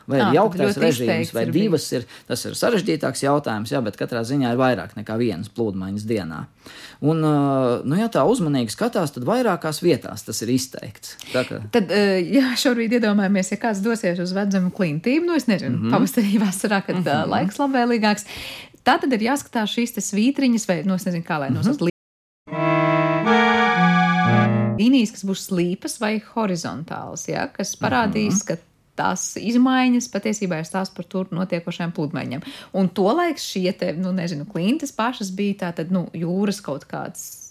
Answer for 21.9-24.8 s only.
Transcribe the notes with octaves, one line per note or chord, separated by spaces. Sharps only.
D#3 E4
A3 A#4 F#5 G#5 D6
F3
A#2 G#3